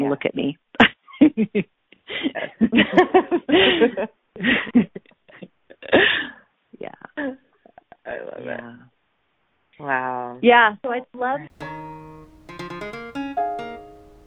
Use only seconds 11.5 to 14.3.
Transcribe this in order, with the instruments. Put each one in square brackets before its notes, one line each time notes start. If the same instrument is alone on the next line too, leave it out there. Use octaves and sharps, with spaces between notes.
[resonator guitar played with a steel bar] D#3 [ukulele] D#4 C#5 A#5
[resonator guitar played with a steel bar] F3
F3
F3
G#3
A#3
C#4
[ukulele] D#4 G#4 C#5 F5
[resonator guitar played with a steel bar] A#3